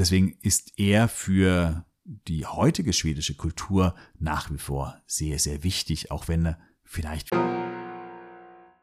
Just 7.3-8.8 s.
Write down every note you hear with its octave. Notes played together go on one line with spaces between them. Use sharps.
B1 F3 F#3 A#3 A#4 D#6